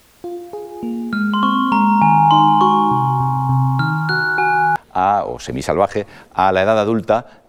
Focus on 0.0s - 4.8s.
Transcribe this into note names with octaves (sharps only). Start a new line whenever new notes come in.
F4
G#4
A#3
G#3 F6
C6
C4 C#6
G#3 A#5
D#3 G#5
D#4 C6
F#4 C#6
C3
C3
C3
D#3 F6
F#4 F#6
F#4 G#5